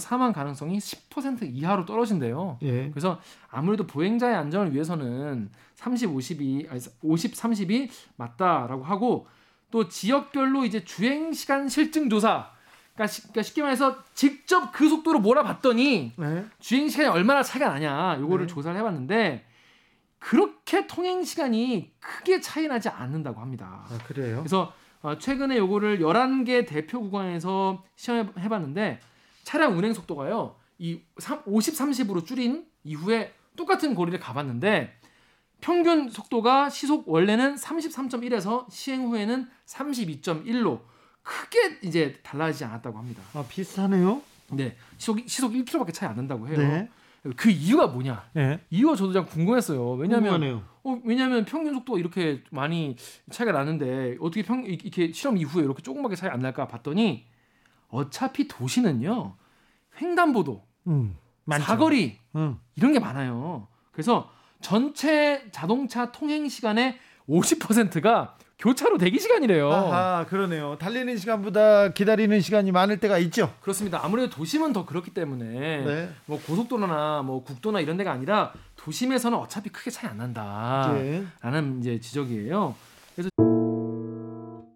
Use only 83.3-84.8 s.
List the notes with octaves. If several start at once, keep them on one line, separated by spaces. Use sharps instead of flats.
A#2 E4 A4